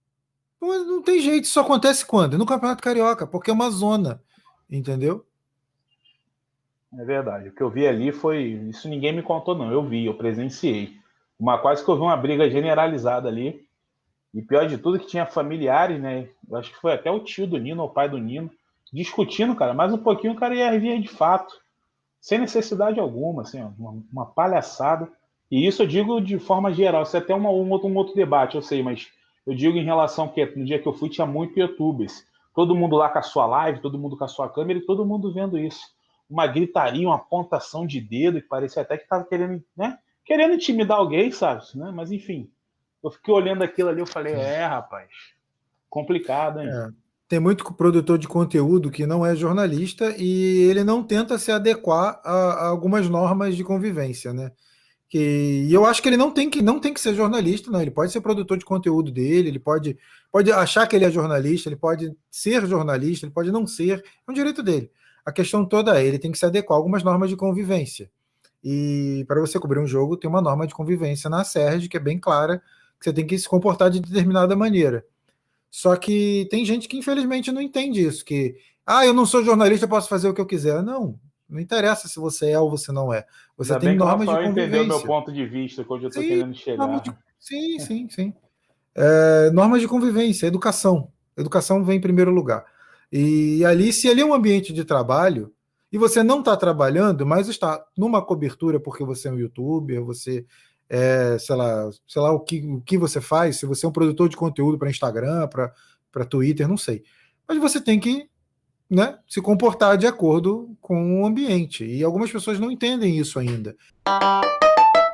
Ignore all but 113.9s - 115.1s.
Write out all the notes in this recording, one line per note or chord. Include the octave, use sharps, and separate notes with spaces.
G3
G3
D5
D#5
A5
E5